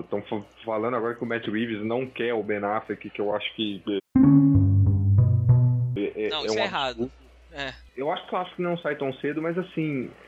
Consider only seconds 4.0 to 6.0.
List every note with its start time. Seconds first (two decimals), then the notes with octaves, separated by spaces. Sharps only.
4.16 C4
4.23 D3 C#4
4.55 G2
4.86 G2
5.18 B2
5.49 B2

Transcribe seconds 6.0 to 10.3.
é, não, é, isso um é errado. É. Eu acho que o Affleck não sai tão cedo, mas assim,